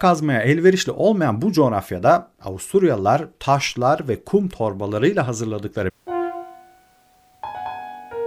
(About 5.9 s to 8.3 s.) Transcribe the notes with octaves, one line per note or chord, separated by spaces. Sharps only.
F4 F#5
G#5
F#5
G#5
A#4